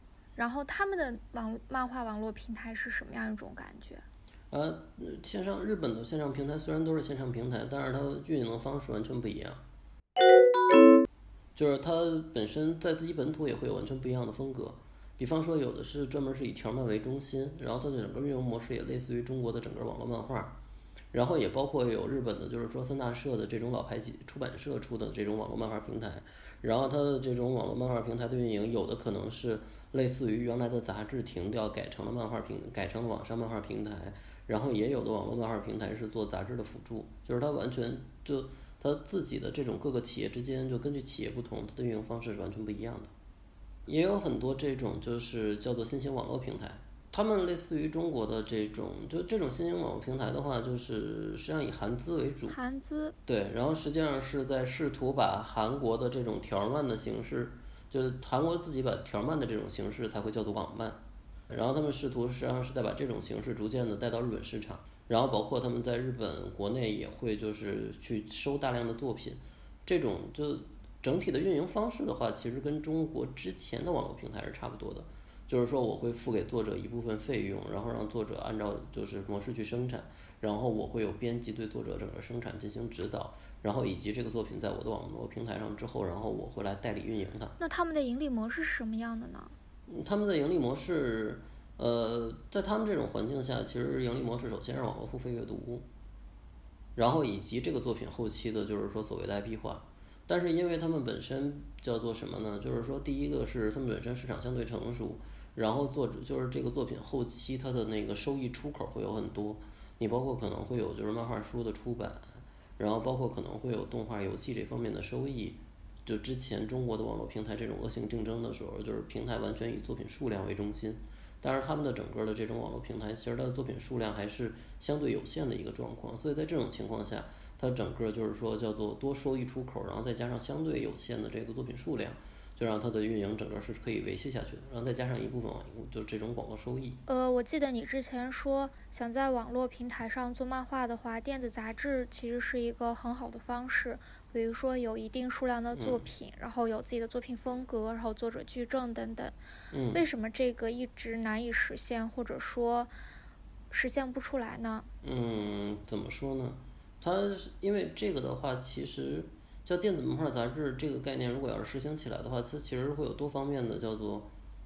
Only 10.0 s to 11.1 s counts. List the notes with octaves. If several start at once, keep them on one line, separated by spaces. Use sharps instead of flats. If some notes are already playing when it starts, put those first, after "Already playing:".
F#4 A#4 C5 F#5
B4
F#4 B5
C4 E4 A4 C#5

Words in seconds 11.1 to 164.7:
就是它本身在自己本土也会有完全不一样的风格。比方说，有的是专门是以条漫为中心，然后它的整个运营模式也类似于中国的整个网络漫画。然后也包括有日本的，就是说三大社的这种老牌出版社出的这种网络漫画平台，然后它的这种网络漫画平台的运营，有的可能是类似于原来的杂志停掉改成了漫画平，改成了网上漫画平台，然后也有的网络漫画平台是做杂志的辅助，就是它完全就它自己的这种各个企业之间，就根据企业不同，它的运营方式是完全不一样的，也有很多这种就是叫做新型网络平台。他们类似于中国的这种，就这种新兴网络平台的话，就是实际上以韩资为主。韩资。对，然后实际上是在试图把韩国的这种条漫的形式，就是韩国自己把条漫的这种形式才会叫做网漫，然后他们试图实际上是在把这种形式逐渐的带到日本市场，然后包括他们在日本国内也会就是去收大量的作品，这种就整体的运营方式的话，其实跟中国之前的网络平台是差不多的。就是说，我会付给作者一部分费用，然后让作者按照就是模式去生产，然后我会有编辑对作者整个生产进行指导，然后以及这个作品在我的网络平台上之后，然后我会来代理运营它。那他们的盈利模式是什么样的呢？他们的盈利模式，呃，在他们这种环境下，其实盈利模式首先是网络付费阅读，然后以及这个作品后期的就是说所谓的 IP 化。但是因为他们本身叫做什么呢？就是说，第一个是他们本身市场相对成熟，然后作者就是这个作品后期它的那个收益出口会有很多。你包括可能会有就是漫画书的出版，然后包括可能会有动画、游戏这方面的收益。就之前中国的网络平台这种恶性竞争的时候，就是平台完全以作品数量为中心，但是他们的整个的这种网络平台，其实它的作品数量还是相对有限的一个状况。所以在这种情况下，它整个就是说叫做多收益出口，然后再加上相对有限的这个作品数量。就让它的运营整个是可以维系下去的，然后再加上一部分网就这种广告收益。呃，我记得你之前说想在网络平台上做漫画的话，电子杂志其实是一个很好的方式。比如说有一定数量的作品，然后有自己的作品风格，然后作者矩阵等等。嗯。为什么这个一直难以实现，或者说实现不出来呢？嗯，怎么说呢？它因为这个的话，其实。叫电子漫画杂志这个概念，如果要是实行起来的话，它其实会有多方面的叫做，